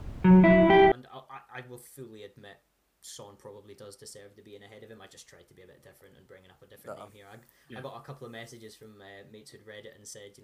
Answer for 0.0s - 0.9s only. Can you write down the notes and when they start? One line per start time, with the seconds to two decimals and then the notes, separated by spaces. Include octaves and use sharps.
0.24 F#3
0.44 E4
0.70 G4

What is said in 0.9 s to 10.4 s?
And I, I, I will fully admit, Son probably does deserve to be in ahead of him. I just tried to be a bit different and bringing up a different Uh-uh. name here. I, Yeah. I got a couple of messages from uh, mates who'd read it and said, you